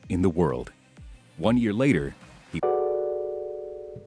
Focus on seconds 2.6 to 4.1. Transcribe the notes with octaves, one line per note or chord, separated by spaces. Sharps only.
F#4 G#4 A4 B4 D5 F#5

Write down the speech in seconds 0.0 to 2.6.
in the world. One year later, he